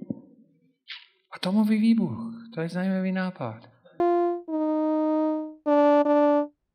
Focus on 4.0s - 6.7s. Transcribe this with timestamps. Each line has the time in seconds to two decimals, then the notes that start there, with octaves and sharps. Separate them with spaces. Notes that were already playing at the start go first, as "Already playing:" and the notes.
Already playing: F4
4.50 D#4
5.67 D4
6.05 D4